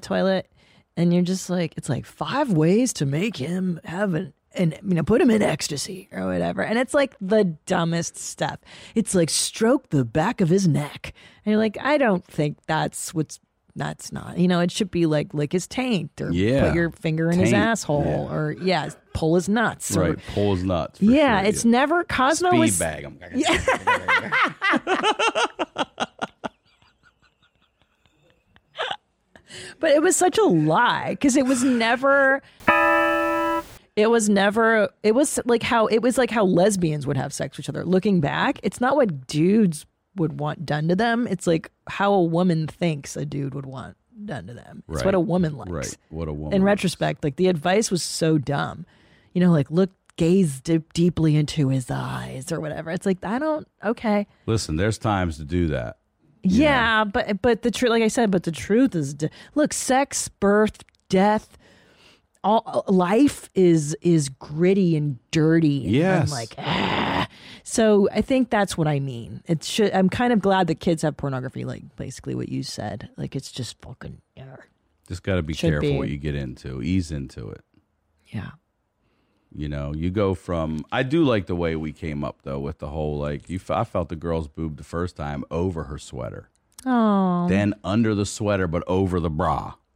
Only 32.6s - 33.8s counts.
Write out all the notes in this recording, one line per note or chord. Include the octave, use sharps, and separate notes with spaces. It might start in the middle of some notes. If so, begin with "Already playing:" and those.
E4 D5 G#5 D#6